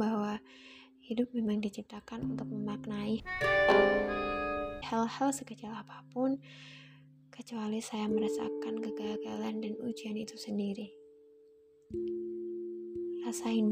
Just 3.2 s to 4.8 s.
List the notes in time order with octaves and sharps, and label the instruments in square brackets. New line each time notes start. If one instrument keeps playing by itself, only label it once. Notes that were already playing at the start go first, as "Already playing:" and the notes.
[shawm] F#4
[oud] D3 G4 [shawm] D5
[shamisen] G3 G#3 C4
[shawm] G#4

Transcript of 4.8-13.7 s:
hal-hal sekecil apa pun, kecuali saya merasakan kegagalan dan ujian itu sendiri. Rasain